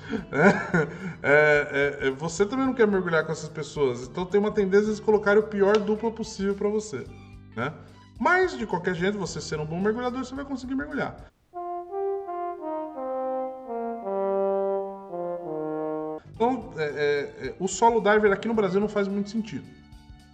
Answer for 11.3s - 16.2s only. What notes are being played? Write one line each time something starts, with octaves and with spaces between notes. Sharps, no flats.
F4
G4
F4
D#4
C4
A#3
G3
F3
D#3